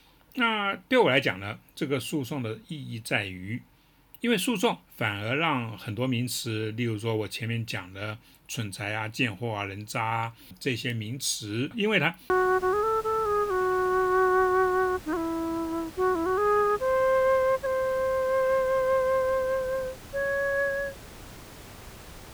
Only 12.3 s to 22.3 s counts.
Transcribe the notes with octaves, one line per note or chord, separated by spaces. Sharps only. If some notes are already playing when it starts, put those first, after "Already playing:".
Already playing: F#4
F#4
G#4
A4
A4
G#4
G#4
F#4
D#4
F#4
E4
F#4
E4
F#4
G#4
C5
C#5
C5
C#5